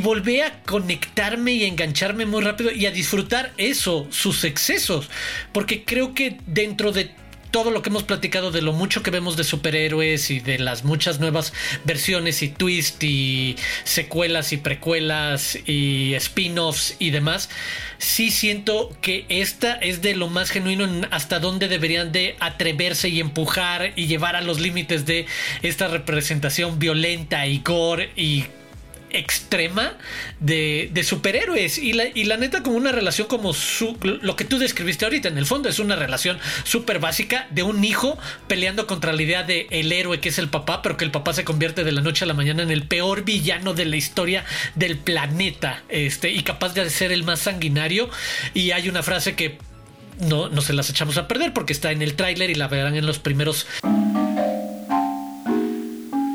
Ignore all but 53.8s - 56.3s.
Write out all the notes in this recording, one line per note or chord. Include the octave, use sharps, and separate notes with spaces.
F#3 G#3 A3 C#4 D#4
B3 D4 D#5 F#5 D6
C5 D5 D#5 F5 F#5
C#4 F5 G5 A5 C6
A#3 B3 D#4 F#4 G#4
C#4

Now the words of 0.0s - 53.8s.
volví a conectarme y engancharme muy rápido y a disfrutar eso, sus excesos, porque creo que dentro de todo lo que hemos platicado de lo mucho que vemos de superhéroes y de las muchas nuevas versiones y twist y secuelas y precuelas y spin-offs y demás, sí siento que esta es de lo más genuino hasta donde deberían de atreverse y empujar y llevar a los límites de esta representación violenta y gore y extrema de, superhéroes. Y la, y la, neta como una relación como su, lo que tú describiste ahorita en el fondo es una relación súper básica de un hijo peleando contra la idea de el héroe que es el papá pero que el papá se convierte de la noche a la mañana en el peor villano de la historia del planeta este y capaz de ser el más sanguinario. Y hay una frase que no, no se las echamos a perder porque está en el tráiler y la verán en los primeros